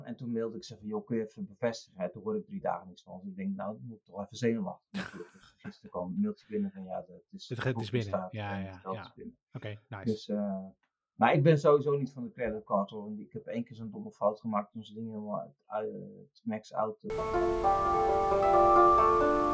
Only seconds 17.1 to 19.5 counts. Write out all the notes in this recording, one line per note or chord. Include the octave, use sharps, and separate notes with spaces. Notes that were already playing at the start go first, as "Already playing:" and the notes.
Already playing: A4
A3
F4
A3
G3 G4
F4
A4
G3
G3
E5
F4 D5
F4
A3
D4